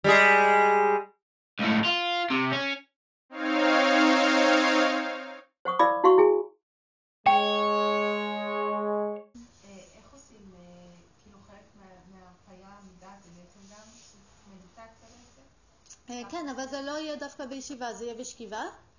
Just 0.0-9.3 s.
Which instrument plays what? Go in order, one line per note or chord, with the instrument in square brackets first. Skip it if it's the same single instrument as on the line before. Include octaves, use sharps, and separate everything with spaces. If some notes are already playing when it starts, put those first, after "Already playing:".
[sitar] G3 G#3 G#4
[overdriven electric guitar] C#2 A2
F4
C3
C#4
[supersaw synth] C4 D#4 C#5 F5
[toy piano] C5 F#5 C#6 D#6
E4 D5 F5 B5 D6 E6
E4 F#4 F5 F#5 C6 C#6
E4 G#4 G#5
[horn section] G#3 [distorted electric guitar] C#5 [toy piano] G5